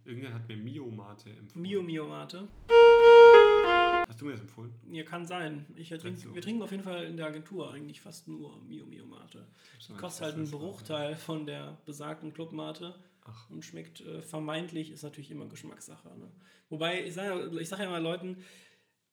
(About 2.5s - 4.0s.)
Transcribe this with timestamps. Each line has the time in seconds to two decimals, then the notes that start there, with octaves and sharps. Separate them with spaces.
2.70 A#4
3.02 A#4
3.34 G#4
3.66 F4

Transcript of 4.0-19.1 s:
Hast du mir das empfohlen? Ja, kann sein. Ich trink, wir trinken auf jeden Fall in der Agentur eigentlich fast nur Mio Mio Mate. Glaub, Kostet halt einen. Bruchteil von der besagten Clubmate Ach. und schmeckt äh, vermeintlich, ist natürlich immer Geschmackssache. Ne? Wobei, ich sage ich sag ja mal Leuten,